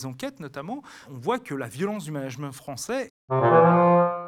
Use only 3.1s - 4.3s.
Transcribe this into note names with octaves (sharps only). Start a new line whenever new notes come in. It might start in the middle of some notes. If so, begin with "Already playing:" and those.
C3
A#2
E3
F3